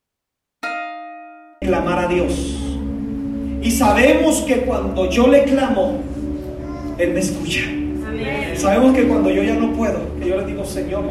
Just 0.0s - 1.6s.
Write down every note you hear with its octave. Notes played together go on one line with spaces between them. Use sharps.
D#4 F5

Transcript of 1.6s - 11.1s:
clamar a Dios. Y sabemos que cuando yo le clamo, Él me escucha. Amén. Sabemos que cuando yo ya no puedo, que yo le digo, Señor,